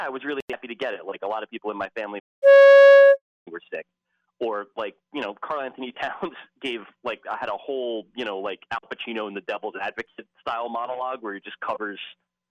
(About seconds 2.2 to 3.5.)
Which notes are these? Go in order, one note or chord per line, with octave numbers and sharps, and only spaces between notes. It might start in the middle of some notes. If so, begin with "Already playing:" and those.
C#5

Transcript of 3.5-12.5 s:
were sick, or like you know, Karl Anthony Towns gave like I had a whole you know like Al Pacino in the Devil's Advocate style monologue where he just covers